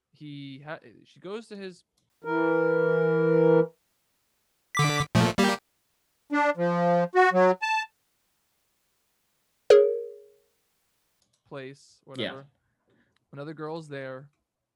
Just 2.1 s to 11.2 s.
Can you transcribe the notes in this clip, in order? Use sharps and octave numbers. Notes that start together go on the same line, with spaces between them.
E3 A#4
D3 D6 B6
A#2 F3 A3
G3 A#3 G4
D4
F3
F#4
F#3
A5
G#4 A#4 C#5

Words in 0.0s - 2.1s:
he ha- she goes to his